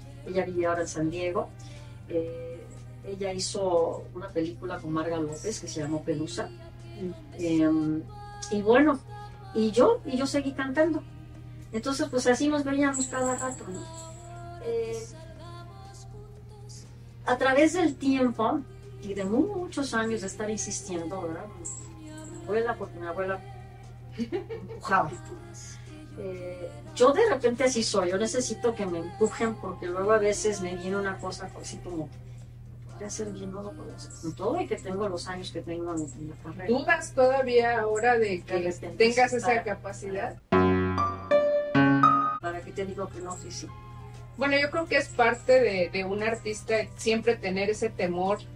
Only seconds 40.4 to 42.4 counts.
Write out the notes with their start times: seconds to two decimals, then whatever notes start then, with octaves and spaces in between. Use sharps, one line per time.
40.52 F#2
40.98 D6
41.31 D5
41.75 C#3
42.03 D#6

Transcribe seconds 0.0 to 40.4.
Ella vive ahora en San Diego. Eh, ella hizo una película con Marga López que se llamó Pelusa. Em, y bueno, y yo, y yo seguí cantando. Entonces, pues así nos veíamos cada rato. Eh, a través del tiempo y de muchos años de estar insistiendo, ¿verdad? Mi abuela, porque mi abuela empujaba. Eh, yo de repente así soy, yo necesito que me empujen porque luego a veces me viene una cosa así como, podría ser bien, no lo puedo hacer con todo y que tengo los años que tengo en, la carrera. ¿Dudas todavía ahora de que tengas esa capacidad?